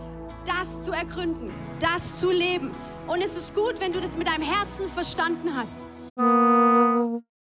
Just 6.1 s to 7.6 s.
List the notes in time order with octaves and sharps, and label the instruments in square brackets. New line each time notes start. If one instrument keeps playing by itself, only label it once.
[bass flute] A#3 [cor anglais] B3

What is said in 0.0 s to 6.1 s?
Das zu ergründen, das zu leben. Und es ist gut, wenn du das mit deinem Herzen verstanden hast.